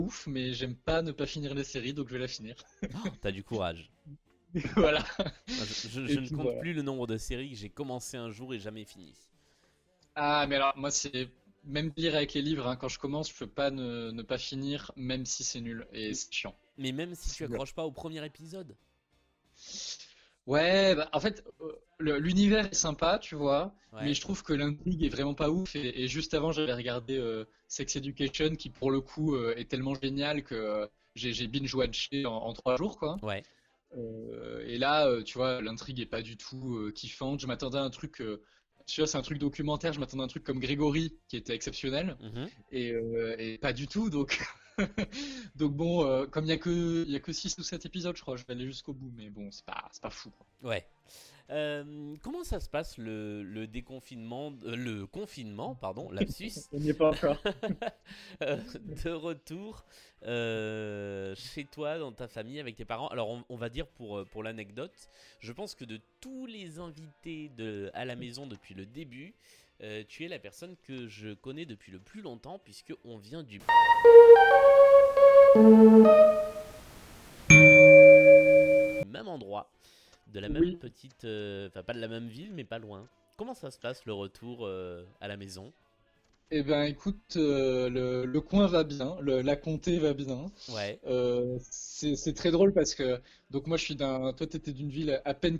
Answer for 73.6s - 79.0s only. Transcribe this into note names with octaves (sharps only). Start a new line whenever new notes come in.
A#5
A#4
G5
C#5
C#5
A3
D#5
D#3 C#5 D7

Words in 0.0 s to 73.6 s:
ouf, mais j'aime pas ne pas finir les séries, donc je vais la finir. Oh, T'as du courage. voilà. Je, ne compte plus le nombre de séries que j'ai commencé un jour et jamais fini. Ah, mais alors moi c'est même lire avec les livres, hein, quand je commence, je peux pas ne, ne pas finir, même si c'est nul et c'est chiant. Mais même si tu accroches pas au premier épisode? Ouais, bah, en fait, euh, l'univers est sympa, tu vois, mais je trouve que l'intrigue est vraiment pas ouf. Et, juste avant, j'avais regardé euh, Sex Education, qui pour le coup euh, est tellement génial que j'ai binge-watché en, en, trois jours, quoi. Ouais. et là, tu vois, l'intrigue est pas du tout kiffante. Je m'attendais à un truc tu vois, c'est un truc documentaire, je m'attendais à un truc comme Grégory, qui était exceptionnel, mhm. et, et, pas du tout, donc Donc bon, euh, comme il y a que y a que 6 ou 7 épisodes, je crois, je vais aller jusqu'au bout, mais bon, c'est pas c'est pas fou. Ouais. Euh, comment ça se passe le, le déconfinement, euh, le confinement, pardon, lapsus On n'y est pas encore. de retour chez toi, dans ta famille, avec tes parents. Alors on, on va dire pour pour l'anecdote, je pense que de tous les invités de à la maison depuis le début. tu es la personne que je connais depuis le plus longtemps puisque on vient du